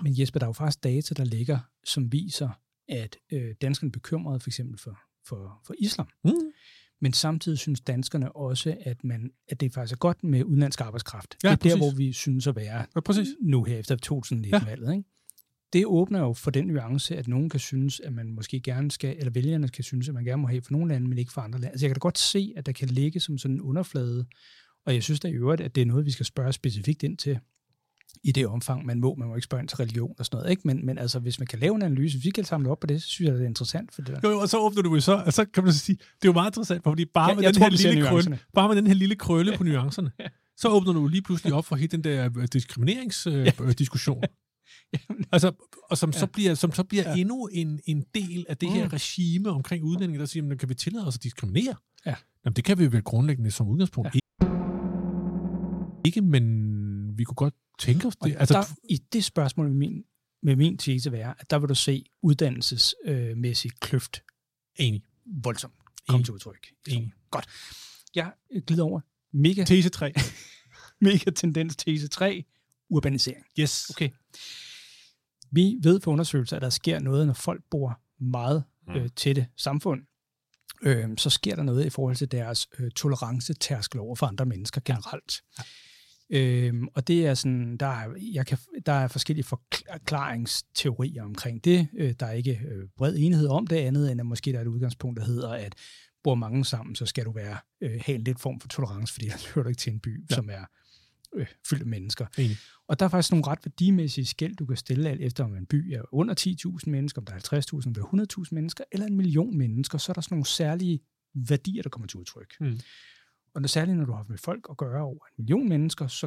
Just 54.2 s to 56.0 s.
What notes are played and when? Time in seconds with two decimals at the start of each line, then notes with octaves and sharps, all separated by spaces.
54.41 C2 F3 F#3 A3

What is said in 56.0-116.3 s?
ikke, men vi kunne godt tænke os det. Og Altså, der, I det spørgsmål med min, med min tese være, at der vil du se uddannelsesmæssig kløft enig. voldsomt komme til udtryk. Enig. Godt. Jeg glider over. Mega, Tese 3. mega tendens tese 3. Urbanisering. Yes. Okay. Vi ved fra undersøgelser, at der sker noget, når folk bor meget øh, tætte samfund. Øh, så sker der noget i forhold til deres øh, tolerancetærskel over for andre mennesker generelt. Øhm, og det er sådan, der er, jeg kan, der er forskellige forklaringsteorier omkring det. Øh, der er ikke øh, bred enighed om det andet, end at måske der er et udgangspunkt, der hedder, at bor mange sammen, så skal du være øh, have en lidt form for tolerance, fordi ellers hører du ikke til en by, ja. som er øh, fyldt af mennesker. Enig. Og der er faktisk nogle ret værdimæssige skæld, du kan stille alt efter, om en by er under 10.000 mennesker, om der er 50.000, om der er 100.000 mennesker, eller en million mennesker, så er der sådan nogle særlige værdier, der kommer til udtryk. Mm. Og når, særligt når du har med folk at gøre over en million mennesker, så